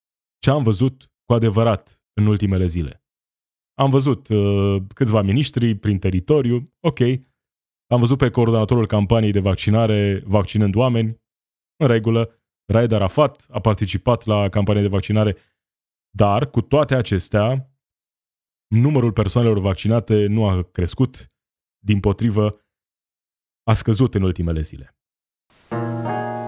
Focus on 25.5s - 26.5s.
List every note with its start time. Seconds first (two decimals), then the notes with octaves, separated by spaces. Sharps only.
25.71 A#2 E3 F4
26.05 D#4 F#4 G#4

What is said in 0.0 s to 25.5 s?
Ce am văzut cu adevărat în ultimele zile? Am văzut uh, câțiva miniștri prin teritoriu, ok. Am văzut pe coordonatorul campaniei de vaccinare vaccinând oameni, în regulă. Raed Arafat a participat la campania de vaccinare. Dar, cu toate acestea, numărul persoanelor vaccinate nu a crescut, din potrivă, a scăzut în ultimele zile.